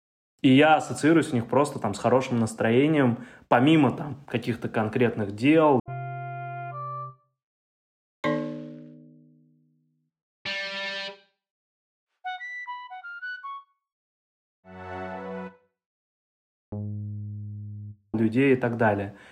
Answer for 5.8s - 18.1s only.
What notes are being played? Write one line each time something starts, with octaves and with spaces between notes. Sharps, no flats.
C3 F4
D5
D#3 B3 D#4 A4 D5 C6
G3
F#5
B6
B5
F#5
F6
F#6
C#6
F#2 F#3 E5 F#5 A5
B4
G#2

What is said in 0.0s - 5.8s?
и я ассоциируюсь у них просто там с хорошим настроением, помимо там каких-то конкретных дел,